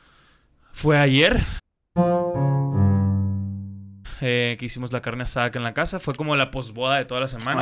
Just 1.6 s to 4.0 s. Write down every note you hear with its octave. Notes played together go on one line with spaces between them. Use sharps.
F3
C#3
G2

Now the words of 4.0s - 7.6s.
eh, que hicimos la carne asada acá en la casa. Fue como la posboda de toda la semana.